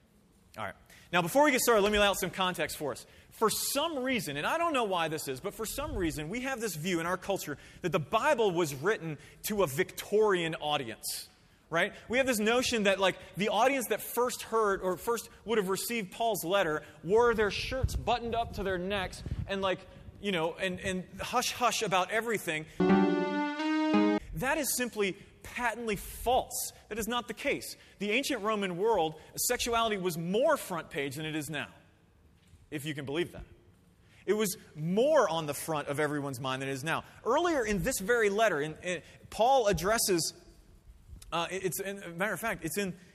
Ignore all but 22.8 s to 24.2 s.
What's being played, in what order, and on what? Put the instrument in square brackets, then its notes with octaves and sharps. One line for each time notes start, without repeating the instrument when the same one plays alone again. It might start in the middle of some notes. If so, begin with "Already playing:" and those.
Already playing: [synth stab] F3 F#3 F4 F#4 [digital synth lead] D4
[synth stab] G3 G4
[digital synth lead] D#4
[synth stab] G#3 G#4